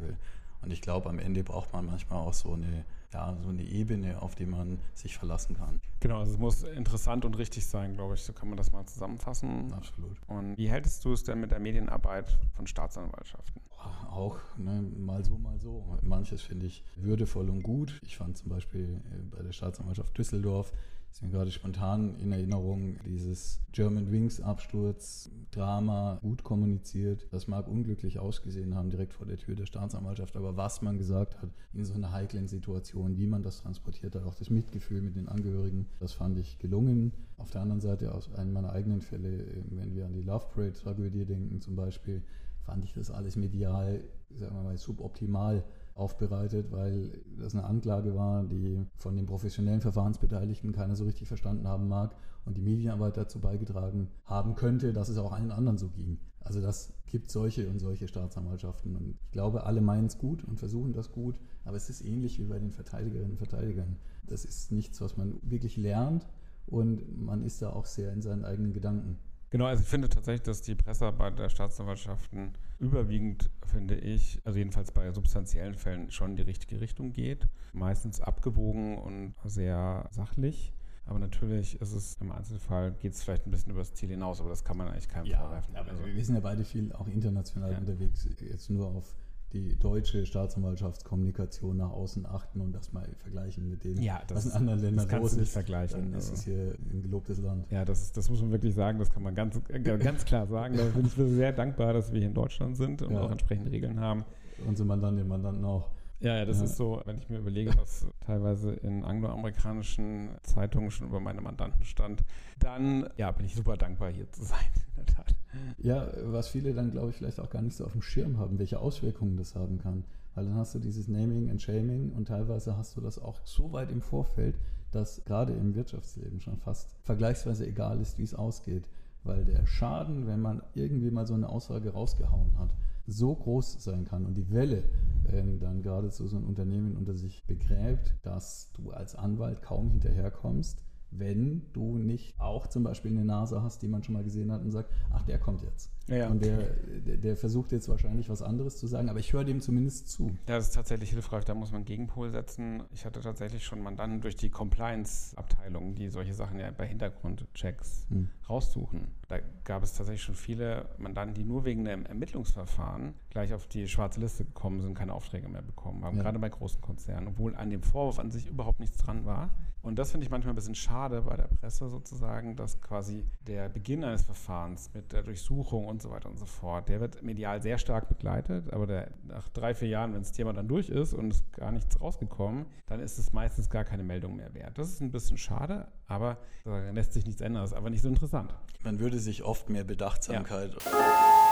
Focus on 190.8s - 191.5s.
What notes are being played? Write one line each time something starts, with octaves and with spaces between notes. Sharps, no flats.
F5
G#4
A5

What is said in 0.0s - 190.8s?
will. Und ich glaube, am Ende braucht man manchmal auch so eine ja, so eine Ebene, auf die man sich verlassen kann. Genau, also es muss interessant und richtig sein, glaube ich. So kann man das mal zusammenfassen. Absolut. Und wie hältst du es denn mit der Medienarbeit von Staatsanwaltschaften? Auch ne, mal so, mal so. Manches finde ich würdevoll und gut. Ich fand zum Beispiel äh, bei der Staatsanwaltschaft Düsseldorf ist mir gerade spontan in Erinnerung, dieses German Wings Absturz, Drama, gut kommuniziert. Das mag unglücklich ausgesehen haben, direkt vor der Tür der Staatsanwaltschaft, aber was man gesagt hat in so einer heiklen Situation, wie man das transportiert hat, auch das Mitgefühl mit den Angehörigen, das fand ich gelungen. Auf der anderen Seite, aus einem meiner eigenen Fälle, wenn wir an die Love Parade-Tragödie denken zum Beispiel, fand ich das alles medial, sagen wir mal, suboptimal aufbereitet, weil das eine Anklage war, die von den professionellen Verfahrensbeteiligten keiner so richtig verstanden haben mag und die Medienarbeit dazu beigetragen haben könnte, dass es auch allen anderen so ging. Also das gibt solche und solche Staatsanwaltschaften und ich glaube, alle meinen es gut und versuchen das gut, aber es ist ähnlich wie bei den Verteidigerinnen und Verteidigern. Das ist nichts, was man wirklich lernt und man ist da auch sehr in seinen eigenen Gedanken. Genau, also ich finde tatsächlich, dass die Pressearbeit der Staatsanwaltschaften überwiegend, finde ich, also jedenfalls bei substanziellen Fällen schon in die richtige Richtung geht. Meistens abgewogen und sehr sachlich. Aber natürlich ist es im Einzelfall, geht es vielleicht ein bisschen über das Ziel hinaus, aber das kann man eigentlich keinem ja, vorwerfen. Aber also, wir sind ja beide viel auch international ja. unterwegs, jetzt nur auf die deutsche Staatsanwaltschaftskommunikation nach außen achten und das mal vergleichen mit dem, ja, das, was in anderen Ländern das los ist. Nicht vergleichen, dann ist es hier ein gelobtes Land. Ja, das, ist, das muss man wirklich sagen, das kann man ganz, ganz klar sagen. Da bin ich sehr dankbar, dass wir hier in Deutschland sind und ja. auch entsprechende Regeln haben. Unsere Mandantinnen und Mandanten auch. Ja, ja, das ja. ist so, wenn ich mir überlege, was teilweise in angloamerikanischen Zeitungen schon über meine Mandanten stand, dann ja, bin ich super dankbar, hier zu sein, in der Tat. Ja, was viele dann, glaube ich, vielleicht auch gar nicht so auf dem Schirm haben, welche Auswirkungen das haben kann. Weil dann hast du dieses Naming and Shaming und teilweise hast du das auch so weit im Vorfeld, dass gerade im Wirtschaftsleben schon fast vergleichsweise egal ist, wie es ausgeht. Weil der Schaden, wenn man irgendwie mal so eine Aussage rausgehauen hat, so groß sein kann und die Welle dann geradezu so ein Unternehmen unter sich begräbt, dass du als Anwalt kaum hinterherkommst, wenn du nicht auch zum Beispiel eine Nase hast, die man schon mal gesehen hat und sagt, ach, der kommt jetzt. Ja, und der, der, der, versucht jetzt wahrscheinlich was anderes zu sagen, aber ich höre dem zumindest zu. Ja, das ist tatsächlich hilfreich, da muss man Gegenpol setzen. Ich hatte tatsächlich schon Mandanten durch die Compliance-Abteilung, die solche Sachen ja bei Hintergrundchecks hm. raussuchen. Da gab es tatsächlich schon viele Mandanten, die nur wegen einem Ermittlungsverfahren gleich auf die schwarze Liste gekommen sind, keine Aufträge mehr bekommen haben, ja. gerade bei großen Konzernen, obwohl an dem Vorwurf an sich überhaupt nichts dran war. Und das finde ich manchmal ein bisschen schade bei der Presse sozusagen, dass quasi der Beginn eines Verfahrens mit der Durchsuchung und so weiter und so fort, der wird medial sehr stark begleitet, aber der, nach drei, vier Jahren, wenn das Thema dann durch ist und es gar nichts rausgekommen, dann ist es meistens gar keine Meldung mehr wert. Das ist ein bisschen schade, aber da lässt sich nichts ändern, das ist aber nicht so interessant. Man würde sich oft mehr Bedachtsamkeit ja.